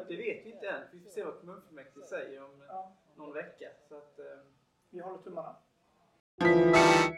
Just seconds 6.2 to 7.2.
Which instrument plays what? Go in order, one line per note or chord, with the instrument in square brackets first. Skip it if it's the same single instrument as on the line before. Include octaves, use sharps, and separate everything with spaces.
[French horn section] D2 E3 F4 [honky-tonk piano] F3 B6
[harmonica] D#3 G3 A5 [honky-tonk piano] E5 C#7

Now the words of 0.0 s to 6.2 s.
det vet vi inte än. Vi får se vad kommunfullmäktige säger om Ja, någon vecka. Så att, eh, vi håller tummarna.